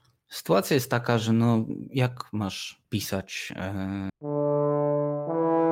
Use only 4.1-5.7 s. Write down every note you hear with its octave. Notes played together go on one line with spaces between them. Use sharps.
D3
E3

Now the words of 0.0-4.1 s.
Sytuacja jest taka, że no, jak masz pisać